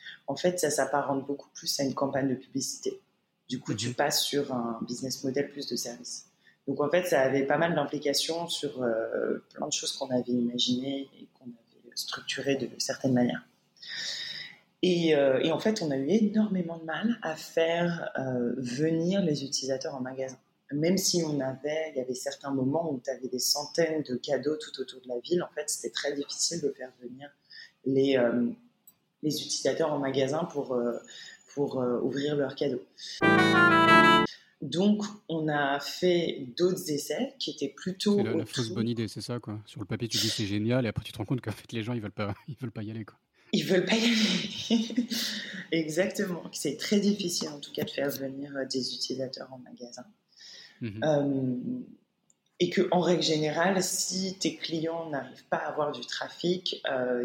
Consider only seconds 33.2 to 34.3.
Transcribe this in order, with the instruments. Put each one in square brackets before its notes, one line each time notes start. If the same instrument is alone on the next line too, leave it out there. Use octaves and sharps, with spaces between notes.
[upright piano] A2 E3 G3 [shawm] G4
[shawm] F#4
F4
E4
[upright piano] F2 D3 F#3 A3 [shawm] E4
[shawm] E4